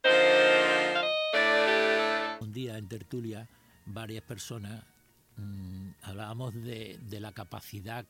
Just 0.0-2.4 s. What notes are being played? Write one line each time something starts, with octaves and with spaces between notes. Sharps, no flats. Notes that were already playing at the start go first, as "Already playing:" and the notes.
D3 F3 A#3 D#4 C5
C5
F5
D#5
A2 A3 D4 D5
G4
A4